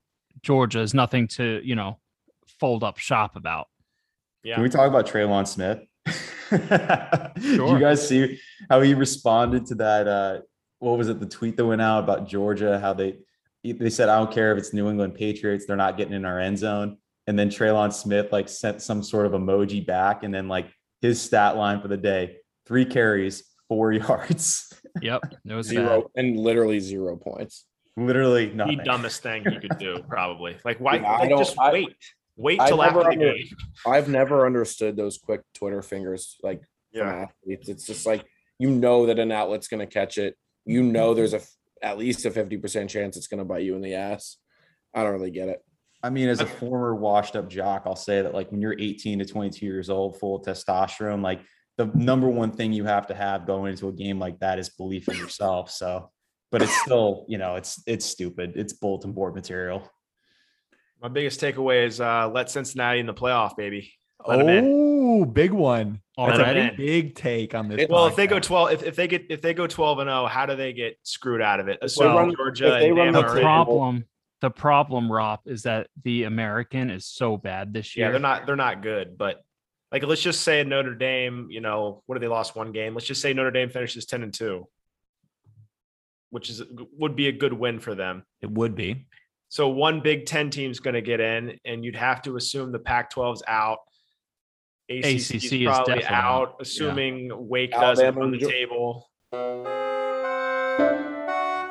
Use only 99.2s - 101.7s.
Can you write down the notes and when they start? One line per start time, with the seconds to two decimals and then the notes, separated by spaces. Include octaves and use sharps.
99.33 B2
99.65 C4 G#4
100.23 C5 F#5
100.78 D4 E5
101.28 F#4 F#5